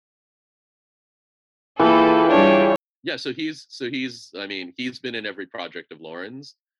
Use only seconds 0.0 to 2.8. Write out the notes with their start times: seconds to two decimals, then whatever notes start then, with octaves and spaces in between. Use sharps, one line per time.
1.80 E3 A#3 F4 G#4 A4 B4 G5
2.30 G3 D4 C#5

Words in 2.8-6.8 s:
Yeah, so he's so he's I mean, he's been in every project of Loren's,